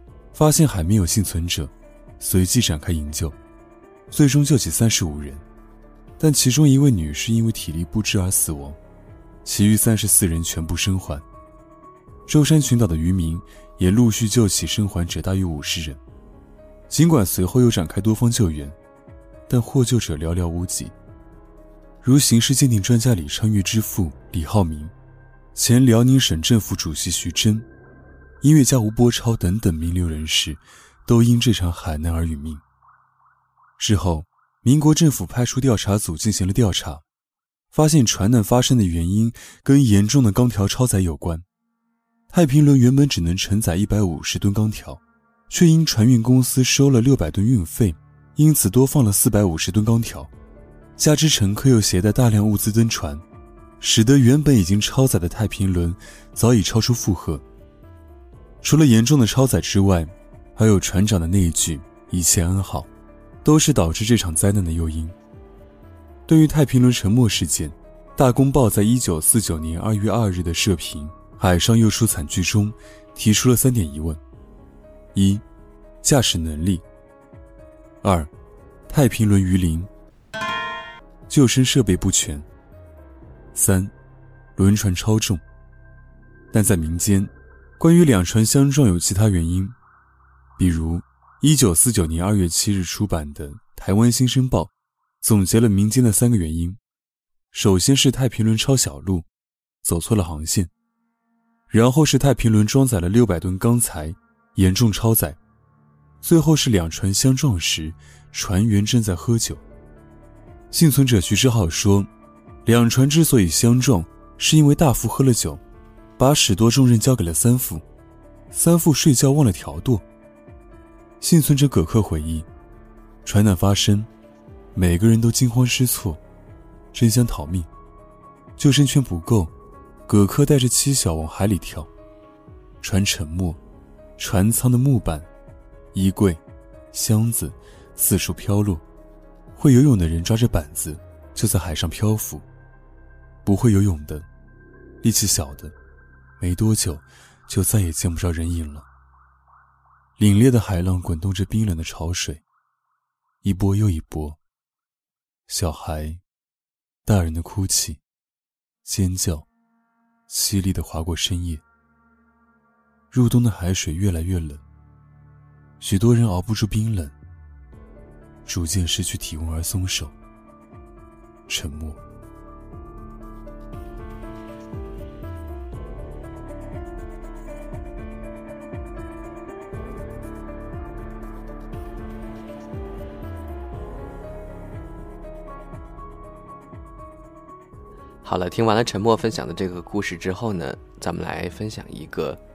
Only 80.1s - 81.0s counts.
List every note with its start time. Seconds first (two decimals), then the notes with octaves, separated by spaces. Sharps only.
80.34 A3
80.41 F4
80.48 A#4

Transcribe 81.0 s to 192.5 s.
救生设备不全。三，轮船超重。但在民间，关于两船相撞有其他原因，比如，一九四九年二月七日出版的《台湾新生报》总结了民间的三个原因：首先是太平轮抄小路，走错了航线；然后是太平轮装载了六百吨钢材，严重超载；最后是两船相撞时，船员正在喝酒。幸存者徐志浩说：“两船之所以相撞，是因为大副喝了酒，把驶舵重任交给了三副，三副睡觉忘了调舵。”幸存者葛克回忆：“船难发生，每个人都惊慌失措，争相逃命。救生圈不够，葛克带着妻小往海里跳。船沉没，船舱的木板、衣柜、箱子四处飘落。”会游泳的人抓着板子就在海上漂浮，不会游泳的、力气小的，没多久就再也见不着人影了。凛冽的海浪滚动着冰冷的潮水，一波又一波。小孩、大人的哭泣、尖叫，凄厉的划过深夜。入冬的海水越来越冷，许多人熬不住冰冷。逐渐失去体温而松手，沉默。好了，听完了沉默分享的这个故事之后呢，咱们来分享一个